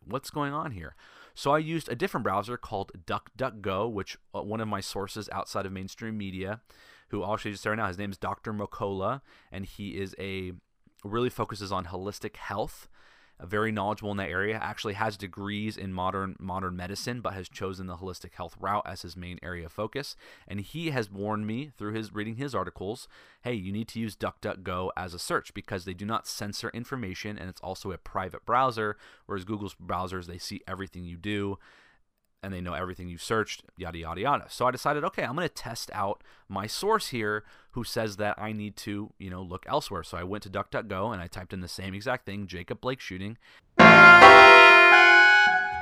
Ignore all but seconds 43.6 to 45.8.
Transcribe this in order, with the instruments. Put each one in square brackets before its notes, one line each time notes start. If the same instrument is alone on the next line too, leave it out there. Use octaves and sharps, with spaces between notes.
[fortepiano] A1 [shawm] F4 [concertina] F5
[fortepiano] G4 B4 C#6 [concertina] E5 A#5
[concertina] F#5 G#5